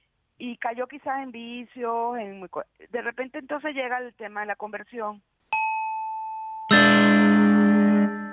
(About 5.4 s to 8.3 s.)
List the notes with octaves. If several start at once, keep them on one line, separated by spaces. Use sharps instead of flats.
A5
G#3 D4 E6 G6 A6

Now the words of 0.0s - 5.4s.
Y cayó quizás en vicios, en de repente entonces llega el tema de la conversión,